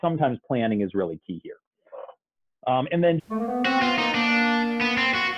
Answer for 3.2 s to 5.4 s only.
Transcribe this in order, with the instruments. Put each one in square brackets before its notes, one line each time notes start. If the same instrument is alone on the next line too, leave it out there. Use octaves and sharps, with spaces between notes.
[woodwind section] A3
A#3
B3
[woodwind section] C4 [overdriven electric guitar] F#4
[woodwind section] B3 [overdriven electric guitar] F4
[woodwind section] A#3 [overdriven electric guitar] D#4
[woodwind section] A#3 [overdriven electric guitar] D4
[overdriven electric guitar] B3
C4
F#4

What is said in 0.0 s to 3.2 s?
sometimes planning is really key here. Um, and then